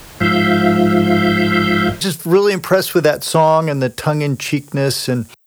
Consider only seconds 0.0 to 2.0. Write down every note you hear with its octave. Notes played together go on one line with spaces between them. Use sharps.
G#2 F3 E5 F5 G6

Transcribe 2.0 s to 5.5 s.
just really impressed with that song and the tongue in cheekness and